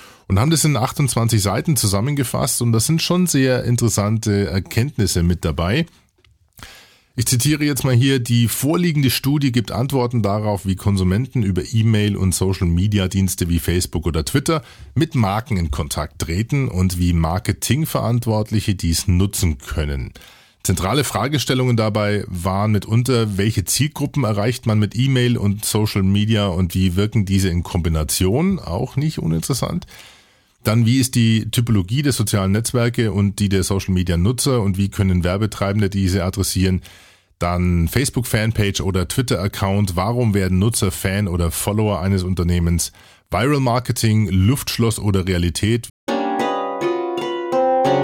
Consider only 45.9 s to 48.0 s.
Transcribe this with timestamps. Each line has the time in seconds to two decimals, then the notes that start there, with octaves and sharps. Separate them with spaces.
46.08 G3 A#3 C#4 D4
46.39 B4 D#5 F5
46.81 F4 F#4 D#5
47.17 B4 F5
47.52 C4
47.85 C#3 F#3 C#4 D4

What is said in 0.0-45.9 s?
und haben das in 28 Seiten zusammengefasst und das sind schon sehr interessante Erkenntnisse mit dabei. Ich zitiere jetzt mal hier, die vorliegende Studie gibt Antworten darauf, wie Konsumenten über E-Mail und Social-Media-Dienste wie Facebook oder Twitter mit Marken in Kontakt treten und wie Marketingverantwortliche dies nutzen können. Zentrale Fragestellungen dabei waren mitunter, welche Zielgruppen erreicht man mit E-Mail und Social Media und wie wirken diese in Kombination, auch nicht uninteressant. Dann, wie ist die Typologie der sozialen Netzwerke und die der Social Media Nutzer und wie können Werbetreibende diese adressieren? Dann Facebook-Fanpage oder Twitter-Account. Warum werden Nutzer Fan oder Follower eines Unternehmens? Viral Marketing, Luftschloss oder Realität?